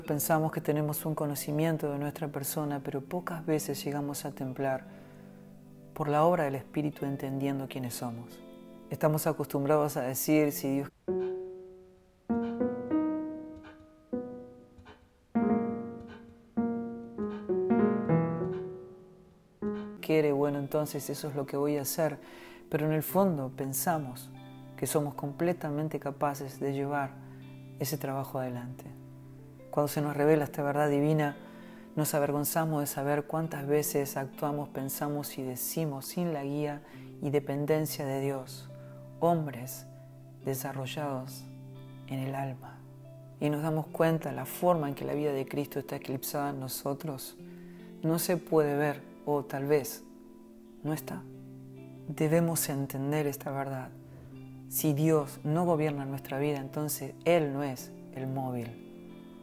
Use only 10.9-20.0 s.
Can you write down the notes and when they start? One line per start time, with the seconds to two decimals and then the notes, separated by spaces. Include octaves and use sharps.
11.08 F#3
12.29 A#3
12.60 B3
12.91 D#4
14.13 B3
15.35 A#3
15.42 G#3
15.50 A#3
16.57 A#3
17.18 G#3
17.49 F#3
17.70 A#3
17.79 G#3
18.09 E3
18.40 F#3
19.62 G#3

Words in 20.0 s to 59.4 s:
quiere, bueno, entonces eso es lo que voy a hacer, pero en el fondo pensamos que somos completamente capaces de llevar ese trabajo adelante. Cuando se nos revela esta verdad divina, nos avergonzamos de saber cuántas veces actuamos, pensamos y decimos sin la guía y dependencia de Dios, hombres desarrollados en el alma. Y nos damos cuenta la forma en que la vida de Cristo está eclipsada en nosotros. No se puede ver, o tal vez no está. Debemos entender esta verdad si Dios no gobierna nuestra vida, entonces Él no es el móvil